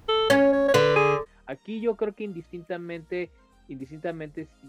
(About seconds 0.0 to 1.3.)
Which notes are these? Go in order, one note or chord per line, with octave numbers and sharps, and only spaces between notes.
A4
C#4 C#5
C#5
C#5
D3 B4
G#4